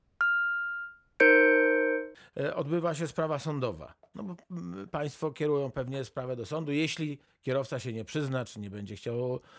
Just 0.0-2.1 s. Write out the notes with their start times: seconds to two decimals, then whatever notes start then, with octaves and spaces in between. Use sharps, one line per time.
0.21 F6
1.20 D#4 A#4 C5 G6 C#7 D7